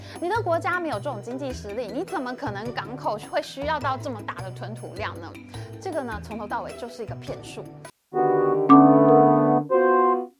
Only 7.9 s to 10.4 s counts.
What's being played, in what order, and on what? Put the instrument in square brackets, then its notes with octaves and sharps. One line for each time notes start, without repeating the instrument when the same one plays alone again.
[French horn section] D3 D#3 G4 [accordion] B3 F#4
[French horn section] D3 [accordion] A3 B3 [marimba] C#4 D6
[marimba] A#4
[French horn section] B3 F4 F#4 [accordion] C5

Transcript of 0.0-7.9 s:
你的国家没有这种经济实力，你怎么可能港口会需要到这么大的吞吐量呢？这个呢，从头到尾就是一个骗术。